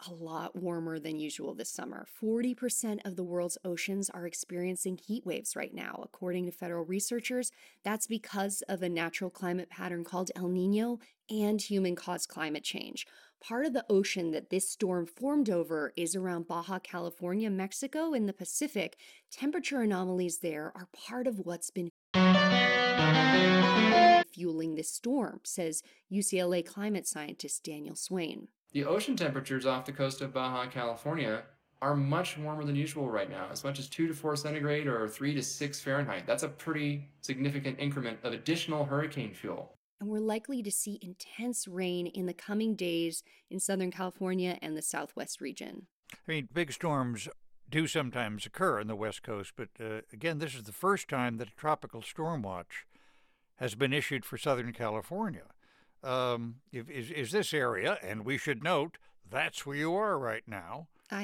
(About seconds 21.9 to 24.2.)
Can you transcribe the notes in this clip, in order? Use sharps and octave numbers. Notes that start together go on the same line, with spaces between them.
F#3
D5
B3
D#3
C4
F#3
B4
A3
F4